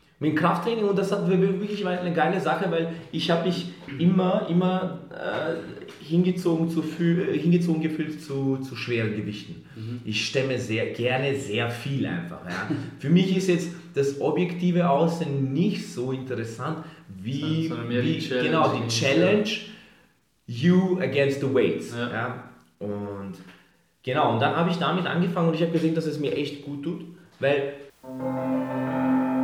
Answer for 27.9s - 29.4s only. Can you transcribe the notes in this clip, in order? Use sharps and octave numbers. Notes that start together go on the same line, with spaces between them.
C3
F1 C5
F2 E5
F1 D5
C3 D5
F1
F2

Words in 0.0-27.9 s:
mit Krafttraining und das hat wirklich eine geile Sache, weil ich habe mich immer, immer äh, hingezogen, zu, hingezogen gefühlt zu, zu schweren Gewichten. Mhm. Ich stemme sehr gerne sehr viel einfach. Ja. Für mich ist jetzt das objektive Aussehen nicht so interessant wie, wie die Challenge, genau, die Challenge you against the weights. Ja. ja. Und genau, und dann habe ich damit angefangen und ich habe gesehen, dass es mir echt gut tut, weil